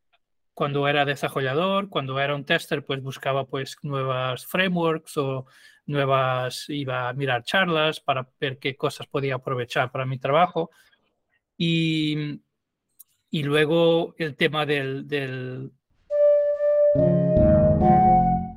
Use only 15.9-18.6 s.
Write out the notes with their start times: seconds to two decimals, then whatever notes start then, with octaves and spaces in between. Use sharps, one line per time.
16.10 D5
16.54 D5
16.95 C#3 F3 D#5
17.37 F#1 D#2 G#2
17.80 C#2 F3 G#3 F#5
18.03 F1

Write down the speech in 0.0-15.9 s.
Cuando era desarrollador, cuando era un tester, pues buscaba pues nuevas frameworks o nuevas, iba a mirar charlas para ver qué cosas podía aprovechar para mi trabajo. Y, y luego el tema del, del,